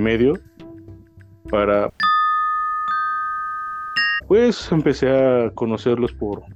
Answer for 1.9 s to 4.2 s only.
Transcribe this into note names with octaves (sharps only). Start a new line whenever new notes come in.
D#6 A6
D#6 G6
G#6 A#6 F7